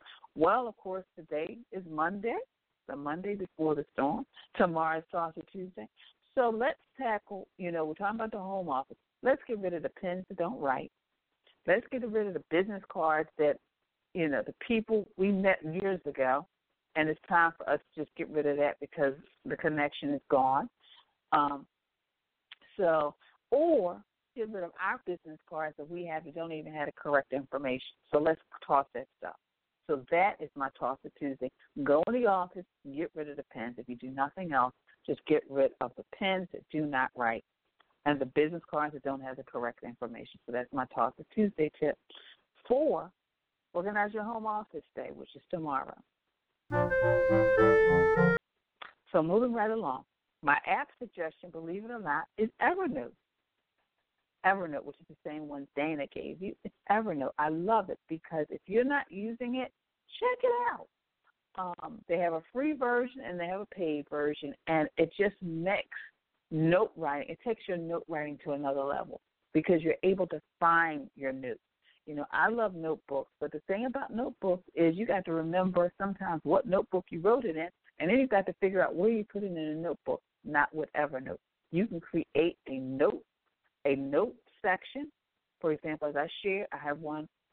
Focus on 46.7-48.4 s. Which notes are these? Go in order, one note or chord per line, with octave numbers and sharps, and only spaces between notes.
A#2 F3 D4
C5
A#2 F3
A2 G3
A2 G3 A4
F2 D3 F3
D3 F3 A#4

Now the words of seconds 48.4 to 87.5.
So moving right along, my app suggestion, believe it or not, is Evernote. Evernote, which is the same one Dana gave you. It's Evernote. I love it because if you're not using it, check it out. Um, they have a free version and they have a paid version, and it just makes note writing. It takes your note writing to another level because you're able to find your notes. You know, I love notebooks, but the thing about notebooks is you got to remember sometimes what notebook you wrote in it in, and then you've got to figure out where you put it in a notebook, not whatever note. You can create a note a note section. For example, as I share, I have one